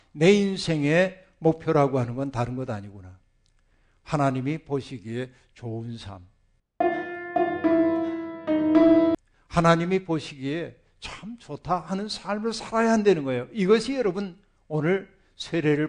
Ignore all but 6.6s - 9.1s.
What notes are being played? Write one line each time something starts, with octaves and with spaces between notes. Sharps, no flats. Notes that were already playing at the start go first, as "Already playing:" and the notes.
F4
F4
E4
D#4
E4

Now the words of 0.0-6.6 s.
내 인생의 목표라고 하는 건 다른 것 아니구나. 하나님이 보시기에 좋은 삶.